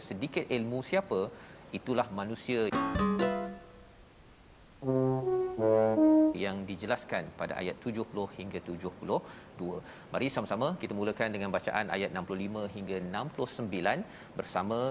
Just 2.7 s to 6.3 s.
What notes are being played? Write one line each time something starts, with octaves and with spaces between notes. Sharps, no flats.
A2 F3 C#4
G3 G#3 D5
F4 B4 E5
C3
F#4
A2
D#4